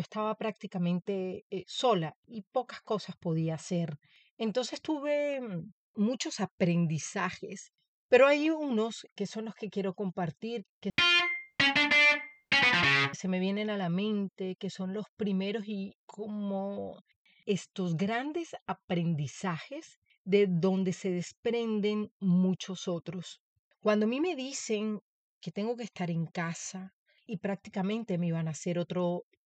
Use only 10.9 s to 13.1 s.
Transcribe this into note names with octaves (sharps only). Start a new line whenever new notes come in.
F4
C#4
D4
D4
C#4
B3
F3
C#3